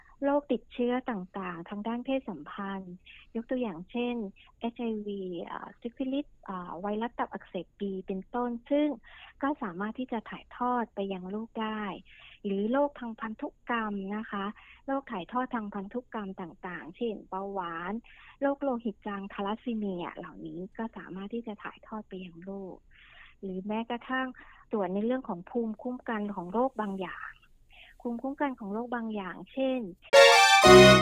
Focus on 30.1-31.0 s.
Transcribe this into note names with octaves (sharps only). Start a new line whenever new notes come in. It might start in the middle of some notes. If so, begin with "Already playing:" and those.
A#4 C#5 F5 A5 A#5
G5 A5 D6
C2 F#4 D#5 C6 D#6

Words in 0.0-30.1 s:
โรคติดเชื้อต่างๆ ทางด้านเพศสัมพันธ์ยกตัวอย่างเช่น HIV ซิฟิลิสไวรัสตับอักเสบบีเป็นต้น ซึ่งก็สามารถที่จะถ่ายทอดไปยังลูกได้หรือโรคทางพันธุกรรมนะคะโรคถ่ายทอดทางพันธุกรรมต่างๆ เช่นเบาหวานโรคโลหิตจางทาลัสซีเมีย เหล่านี้ก็สามารถที่จะถ่ายทอดไปยังลูกหรือแม้กระทั่งตรวจในเรื่องของภูมิคุ้มกันของโรคบางอย่างภูมิคุ้มกันของโรคบางอย่าง เช่น